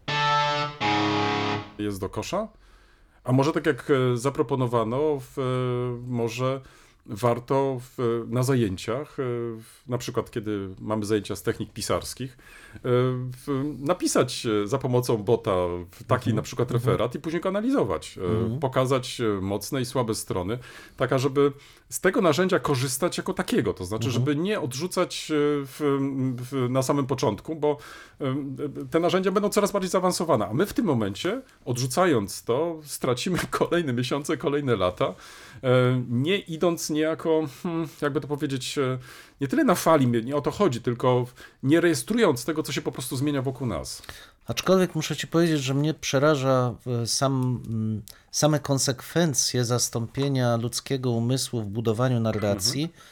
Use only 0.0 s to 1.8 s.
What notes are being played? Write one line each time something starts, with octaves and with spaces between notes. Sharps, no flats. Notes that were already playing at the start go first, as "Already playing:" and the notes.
D3 A4
G#2 C#3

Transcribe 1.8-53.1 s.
jest do kosza? A może tak jak e, zaproponowano, w, e, może warto w, na zajęciach, e, na przykład kiedy mamy zajęcia z technik pisarskich, e, napisać e, za pomocą bota taki na przykład referat i później go analizować, e, pokazać mocne i słabe strony, taka, żeby z tego narzędzia korzystać jako takiego, to znaczy, żeby nie odrzucać w, w, na samym początku, bo te narzędzia będą coraz bardziej zaawansowane, a my w tym momencie, odrzucając to, stracimy kolejne miesiące, kolejne lata, nie idąc niejako, hmm, jakby to powiedzieć, e, nie tyle na fali, nie o to chodzi, tylko nie rejestrując tego, co się po prostu zmienia wokół nas. Aczkolwiek muszę ci powiedzieć, że mnie przeraża e, sam, same konsekwencje zastąpienia ludzkiego umysłu w budowaniu narracji